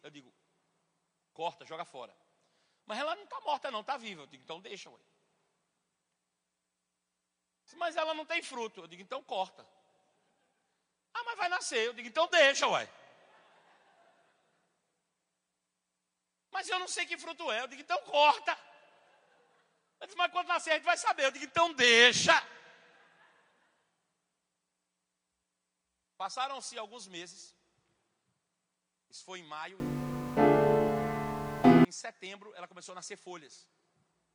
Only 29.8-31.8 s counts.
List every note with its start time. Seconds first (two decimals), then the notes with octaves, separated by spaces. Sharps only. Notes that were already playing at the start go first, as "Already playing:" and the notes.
Already playing: D3 F3 B3
30.37 D3 A3 D4 F4 G#4
31.64 C3 E3 B3 F4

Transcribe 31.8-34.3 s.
Em setembro, ela começou a nascer folhas.